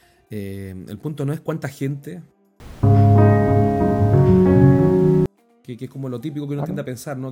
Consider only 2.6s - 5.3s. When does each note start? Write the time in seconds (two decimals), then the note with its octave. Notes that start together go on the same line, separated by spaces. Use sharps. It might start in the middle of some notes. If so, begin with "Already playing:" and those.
2.83 G#2 C#3
3.15 G#3 D#4
3.48 G#2 C#3
3.80 F#2 G#3 D#4
3.97 G#2
4.13 C#3 F#3
4.26 G#2
4.29 F#2
4.46 C#4
4.55 B2
4.61 C#3
4.78 D#3 F#3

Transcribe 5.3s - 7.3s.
que, es como lo típico que uno tiende a pensar, ¿no?